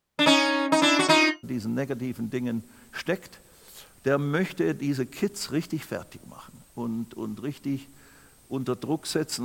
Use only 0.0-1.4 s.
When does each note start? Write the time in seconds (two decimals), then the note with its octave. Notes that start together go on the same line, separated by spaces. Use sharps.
0.19 D4
0.26 C#4 D#4
0.72 D#4
0.82 D4 E4
0.99 F#4
1.09 D#4 F4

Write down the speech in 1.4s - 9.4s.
diesen negativen Dingen steckt, der möchte diese Kids richtig fertig machen und, und richtig unter Druck setzen.